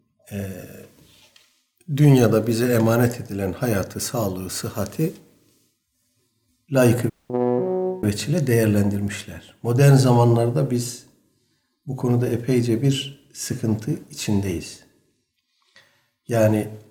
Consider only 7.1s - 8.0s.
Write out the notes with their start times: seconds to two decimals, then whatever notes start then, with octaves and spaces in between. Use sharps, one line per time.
7.30 B2
7.59 F#3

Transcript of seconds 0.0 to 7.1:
e, dünyada bize emanet edilen hayatı, sağlığı, sıhhati layıkı